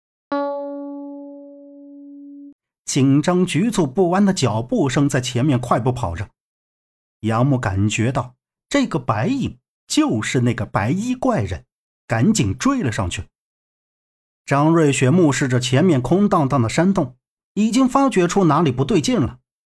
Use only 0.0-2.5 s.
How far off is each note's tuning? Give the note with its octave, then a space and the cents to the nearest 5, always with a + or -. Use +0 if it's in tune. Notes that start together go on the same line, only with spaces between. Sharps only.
C#4 +40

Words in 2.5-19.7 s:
紧张、局促、不安的脚步声在前面快步跑着。杨木感觉到这个白影就是那个白衣怪人，赶紧追了上去。张瑞雪目视着前面空荡荡的山洞，已经发觉出哪里不对劲了。